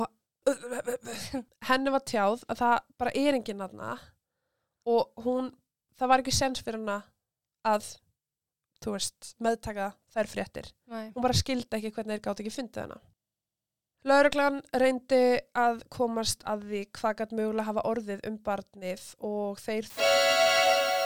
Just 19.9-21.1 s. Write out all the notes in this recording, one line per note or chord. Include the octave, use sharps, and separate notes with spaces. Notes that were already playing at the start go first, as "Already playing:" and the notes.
C#5 E5 F#5 F6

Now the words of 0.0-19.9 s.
Henni var tjáð að það bara er enginn aðna og hún, það var ekki sens fyrir hana að þú veist, meðtaka þær fréttir. Nei. Hún bara skildi ekki hvernig þeir gátt ekki fundið hana. Lauruglan reyndi að komast að því hvað gætt mögulega hafa orðið um barnið og þeir